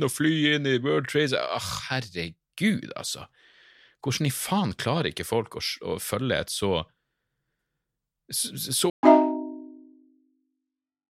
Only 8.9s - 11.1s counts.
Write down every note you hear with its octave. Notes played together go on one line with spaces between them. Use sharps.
C4 D#4 F#4 D#5 E5 A#5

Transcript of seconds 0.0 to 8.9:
noe fly inn i World Trade Åh, herregud, altså. Hvordan i faen klarer ikke folk å, å følge et så så